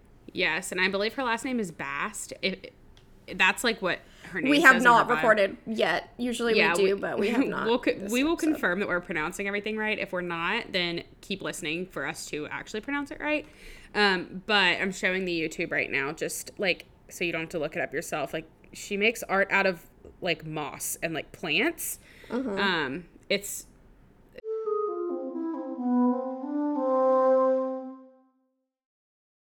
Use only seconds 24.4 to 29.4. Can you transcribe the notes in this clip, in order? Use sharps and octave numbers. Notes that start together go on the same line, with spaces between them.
A4
G#4
F4
C4
E4
C4
B3
C4
D4
C4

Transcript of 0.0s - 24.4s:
Yes, and I believe her last name is Bast. It, that's like what her name. we have not recorded yet. Usually we do, but we have not. We'll, we will episode. confirm that we're pronouncing everything right. If we're not, then keep listening for us to actually pronounce it right. Um, but I'm showing the YouTube right now, just like so you don't have to look it up yourself. Like she makes art out of like moss and like plants. Mm-hmm. Um, it's